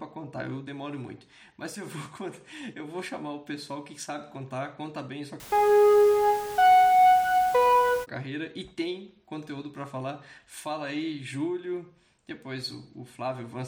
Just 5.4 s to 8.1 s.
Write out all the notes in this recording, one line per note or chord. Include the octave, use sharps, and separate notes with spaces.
G#4
F#5
B4